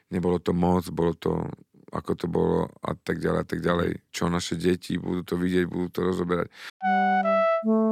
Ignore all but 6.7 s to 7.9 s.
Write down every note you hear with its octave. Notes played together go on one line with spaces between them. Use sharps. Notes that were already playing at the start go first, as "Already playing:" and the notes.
G3 F#5
E5
A3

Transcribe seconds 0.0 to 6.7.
Nebolo to moc, bolo to ako to bolo a tak ďalej a tak ďalej. Čo naše deti budú to vidieť, budú to rozoberať.